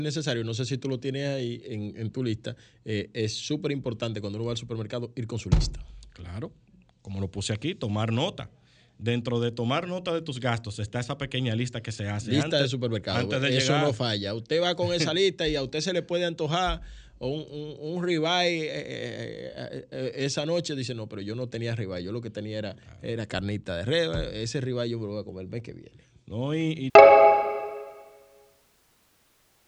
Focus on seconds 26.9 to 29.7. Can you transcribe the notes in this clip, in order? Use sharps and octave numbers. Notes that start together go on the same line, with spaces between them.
G#4 C#5 E5